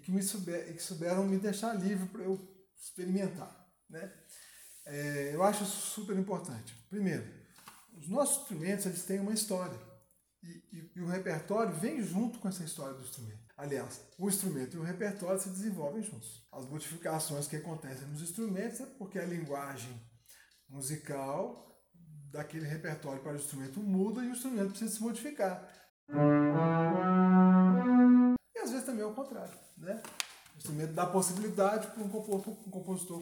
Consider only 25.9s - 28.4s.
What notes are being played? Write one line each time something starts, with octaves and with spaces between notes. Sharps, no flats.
D3
E3
F#3
B3